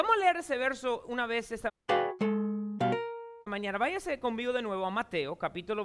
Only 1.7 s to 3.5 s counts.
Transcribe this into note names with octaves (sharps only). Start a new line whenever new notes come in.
F#4 G#4 B4 D5 F5 G5
G#3 A4
B2 G3 F5
A#4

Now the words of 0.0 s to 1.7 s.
vamos a leer ese verso una vez esta